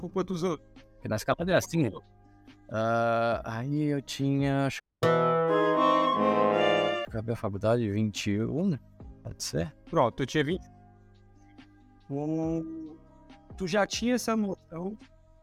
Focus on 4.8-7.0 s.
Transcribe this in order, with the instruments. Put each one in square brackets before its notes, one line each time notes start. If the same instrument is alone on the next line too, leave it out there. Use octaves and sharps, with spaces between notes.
[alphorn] B2 [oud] E3
[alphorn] D#4 [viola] G#4 [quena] C6
[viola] C4 C#6
[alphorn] G#2 [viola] A3 C4
[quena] F4 [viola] D5 F5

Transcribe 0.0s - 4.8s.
com quantos anos? Porque na escalada é assim, né? Ah, aí eu tinha, acho